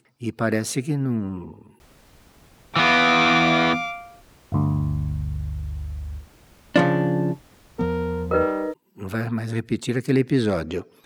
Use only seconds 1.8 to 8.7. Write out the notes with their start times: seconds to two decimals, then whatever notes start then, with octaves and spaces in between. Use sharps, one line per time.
2.76 E3 B3 F5 D6
4.52 G1 D2
6.76 C#3 F3 D4
7.79 E2 F3 B3 A#4
8.31 G3 D#4 A#4 B4 D#5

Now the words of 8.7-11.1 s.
não vai mais repetir aquele episódio.